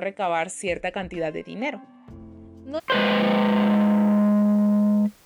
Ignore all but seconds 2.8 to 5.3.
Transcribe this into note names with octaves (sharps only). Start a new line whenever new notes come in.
G#3 B4 C5